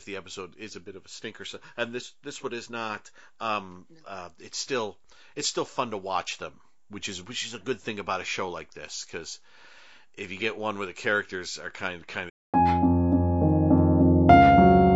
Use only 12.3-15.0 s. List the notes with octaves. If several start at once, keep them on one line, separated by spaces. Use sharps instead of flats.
F2 G#5
F2
F2
D#3
F2
F2
C#2 F5
F#3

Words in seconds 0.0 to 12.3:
the episode is a bit of a stinker, so, and this this one is not, um, uh, it's still it's still fun to watch them, which is which is a good thing about a show like this because. If you get one where the characters are kind kind